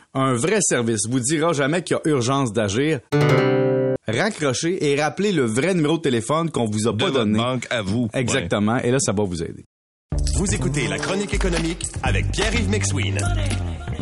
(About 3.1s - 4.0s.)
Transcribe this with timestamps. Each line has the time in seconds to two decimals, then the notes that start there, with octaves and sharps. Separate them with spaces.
3.12 D3
3.21 B2
3.29 C3
3.37 G3